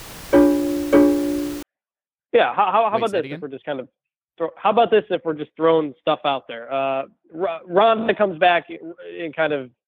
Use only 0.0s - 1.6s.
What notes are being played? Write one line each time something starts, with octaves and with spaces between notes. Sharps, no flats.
D4 F4 G#4 C#5
D4 F4 G#4 C#5